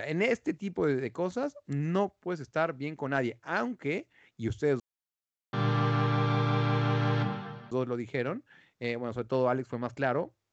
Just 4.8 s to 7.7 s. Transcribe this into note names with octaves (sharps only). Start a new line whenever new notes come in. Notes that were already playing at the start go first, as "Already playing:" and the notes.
A#2 D3 G3